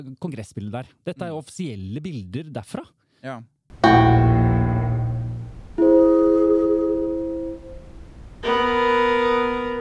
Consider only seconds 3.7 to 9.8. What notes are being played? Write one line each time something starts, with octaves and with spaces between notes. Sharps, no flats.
A#1 D#2 A2 F#4 G5
E4 G#4 C5
B3 A#4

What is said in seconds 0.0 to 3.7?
kongressbildet der? Dette er jo offisielle bilder derfra. Ja.